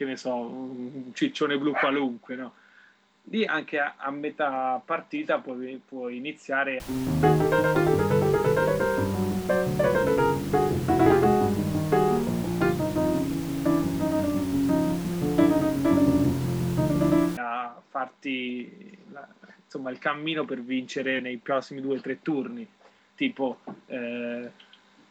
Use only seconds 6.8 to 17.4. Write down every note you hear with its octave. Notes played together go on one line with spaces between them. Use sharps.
C3
D#2
D#3 F#4 G#4
D#3 G4 A4
A#4 C5
D#3
A#4 C5
D#3 F4 G4
G4 A4
G2
G#4 A#4
G1 A4 B4
G4 A4
G3
G#4 A#4
G#1 A4 B4
A#4 C5
G3
B4 C#5
G3 A#4 C5
G2
F#3
F#3
F#3 C5 D5
D2
D5
G1 B4 C#5
A#4 C5
C#3
A4 B4
G1 G#4 A#4
G1
D3 F#4 G#4
F1
F1 E4 F#4
E4 F#4
F1 F4 G4 G#4
G#3 F#4 G#4
G2
D#3
D#3
G3 F#4 G#4
A#3
A#1
A#1
G1 F4 G4
G1 D#4
F2 D#4 F4
C#3
E3
C#3
E3 D4 E4
F#2
F#2 D#4
D#4
F#2
D4
F#2
C#3
F3 D#4
F3
F3
D3
F#2 D4 E4
D#4
C#3
D#4
C#3
D4 E4
F#2
D4
F1
F1
F3
F3
D2 D#4
D4
F3
D4 E4
D4 E4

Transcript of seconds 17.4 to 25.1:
a farti la- insomma, il cammino per vincere nei prossimi due o tre turni tipo eh,